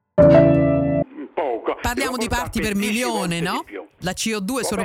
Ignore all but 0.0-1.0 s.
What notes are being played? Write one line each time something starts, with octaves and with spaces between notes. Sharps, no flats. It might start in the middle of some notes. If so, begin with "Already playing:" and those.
E2 C#3 E3 D5
E5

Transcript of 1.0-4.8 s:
poco. Parliamo di parti per porta 10 milione, no? La CO2 sono Come?